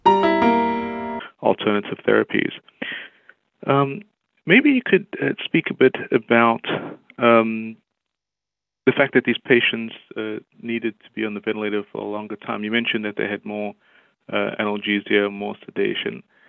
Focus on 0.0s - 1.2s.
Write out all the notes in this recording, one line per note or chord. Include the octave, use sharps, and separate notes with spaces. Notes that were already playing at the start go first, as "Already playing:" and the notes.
G3 A#5
E4
A#3